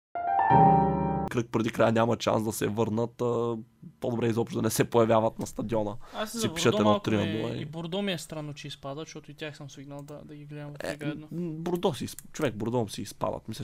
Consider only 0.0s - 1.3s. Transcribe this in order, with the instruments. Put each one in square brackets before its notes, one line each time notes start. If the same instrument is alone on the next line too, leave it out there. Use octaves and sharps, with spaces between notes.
[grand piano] F5
G5
A5
D2 C#3 E3 G3 G5 A#5